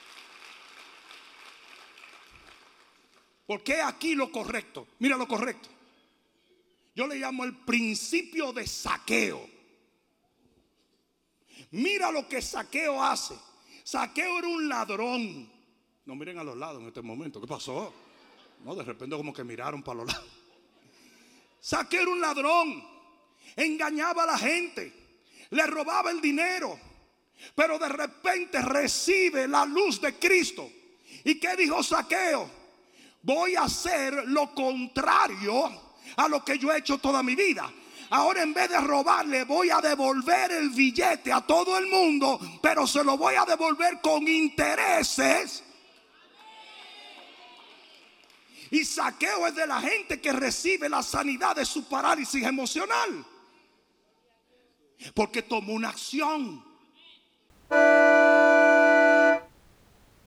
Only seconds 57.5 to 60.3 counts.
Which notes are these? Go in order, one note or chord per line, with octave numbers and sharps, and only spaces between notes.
D4 E4 B4 D5